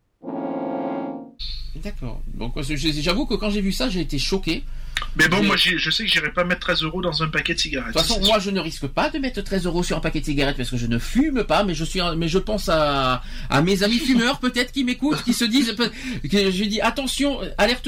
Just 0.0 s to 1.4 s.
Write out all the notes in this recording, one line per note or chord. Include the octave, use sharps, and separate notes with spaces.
A2 D#3 F3 A#3 C4 C#4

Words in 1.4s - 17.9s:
D'accord. Donc j'avoue que quand j'ai vu ça, j'ai été choqué. Mais bon, Mais- moi, je sais que j'irai pas mettre 13 euros dans un paquet de cigarettes. De toute façon, moi, je ne risque pas de mettre 13 euros sur un paquet de cigarettes parce que je ne fume pas, mais je suis, mais je pense à, à mes amis fumeurs peut-être qui m'écoutent, qui se disent, que je dis attention, alerte